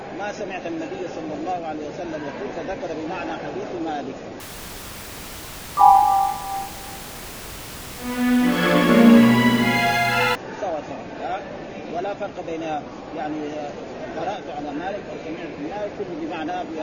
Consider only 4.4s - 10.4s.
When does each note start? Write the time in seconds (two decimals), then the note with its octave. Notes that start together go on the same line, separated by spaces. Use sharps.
5.77 G5 G#5 B5 D6
7.95 B3
8.38 F3 D4 A4 C#6 G#6
8.69 G#3 A#3 C#5
9.10 B2 B5
9.51 F5 G#5 C7
10.00 B4 A5 E6 F6